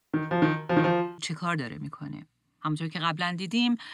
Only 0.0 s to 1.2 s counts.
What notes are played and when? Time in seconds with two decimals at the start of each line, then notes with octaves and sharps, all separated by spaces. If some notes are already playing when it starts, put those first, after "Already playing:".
0.13 D#3
0.31 F3
0.42 D#3
0.69 F3
0.76 D#3
0.84 F3